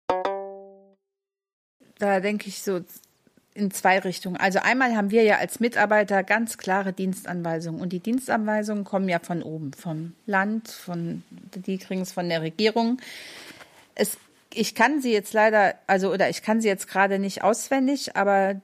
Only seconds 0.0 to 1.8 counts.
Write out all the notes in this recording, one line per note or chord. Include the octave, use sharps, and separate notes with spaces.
F#3
G3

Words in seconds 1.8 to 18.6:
da denke ich so in zwei Richtungen. Also einmal haben wir ja als Mitarbeiter ganz klare Dienstanweisungen und die Dienstanweisungen kommen ja von oben, vom Land, von die kriegen es von der Regierung. Es ich kann sie jetzt leider, also oder ich kann sie jetzt gerade nicht auswendig, aber